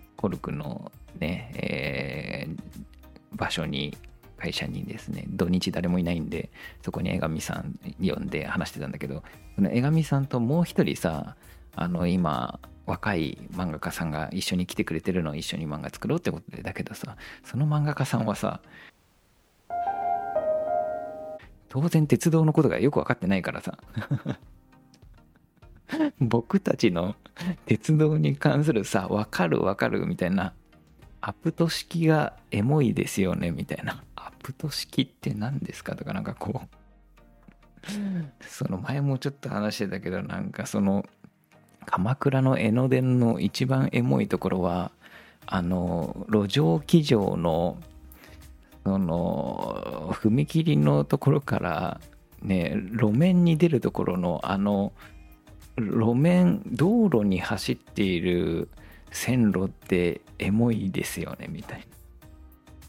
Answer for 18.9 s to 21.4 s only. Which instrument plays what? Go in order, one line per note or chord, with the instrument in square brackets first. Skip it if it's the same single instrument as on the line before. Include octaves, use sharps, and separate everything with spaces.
[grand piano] F5
G5
F5
D#5
F5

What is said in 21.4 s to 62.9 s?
当然鉄道のことがよく分かってないからさ僕たちの鉄道に関するさ分かる分かるみたいなアプト式がエモいですよねみたいな。プト式って何ですかとかなんかこうその前もちょっと話してたけどなんかその鎌倉の江ノ電の一番エモいところはあの路上騎乗のその踏切のところからね路面に出るところのあの路面道路に走っている線路ってエモいですよねみたいな。